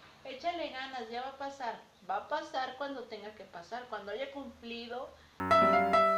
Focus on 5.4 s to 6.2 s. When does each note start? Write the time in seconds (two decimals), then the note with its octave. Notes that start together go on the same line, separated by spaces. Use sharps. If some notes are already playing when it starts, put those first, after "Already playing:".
Already playing: F#2
5.51 E5
5.62 G3
5.73 F5
5.93 E5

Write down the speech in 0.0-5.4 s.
échale ganas, ya va a pasar. Va a pasar cuando tenga que pasar, cuando haya cumplido